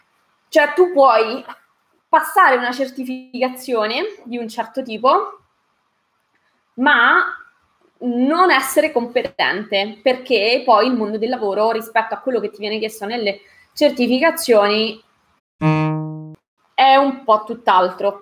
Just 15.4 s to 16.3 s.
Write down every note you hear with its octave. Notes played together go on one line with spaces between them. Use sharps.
D#3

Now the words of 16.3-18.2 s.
è un po' tutt'altro.